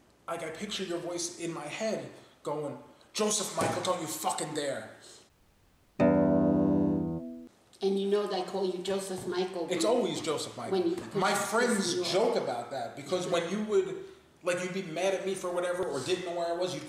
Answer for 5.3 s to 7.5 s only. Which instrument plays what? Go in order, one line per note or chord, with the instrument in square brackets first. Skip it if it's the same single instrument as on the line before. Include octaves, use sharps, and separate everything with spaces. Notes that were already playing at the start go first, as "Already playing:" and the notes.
[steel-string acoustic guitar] E2 [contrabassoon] G2